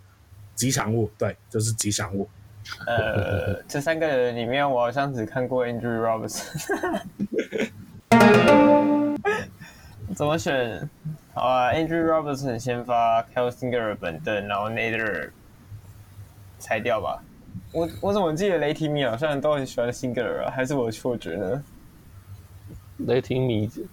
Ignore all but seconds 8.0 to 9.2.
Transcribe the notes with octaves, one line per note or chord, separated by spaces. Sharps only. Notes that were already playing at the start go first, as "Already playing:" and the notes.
A#3
G#3
F3
D4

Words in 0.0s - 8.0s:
吉祥物，对，就是吉祥物。呃，这三个人里面，我好像只看过 Andrew Robertson。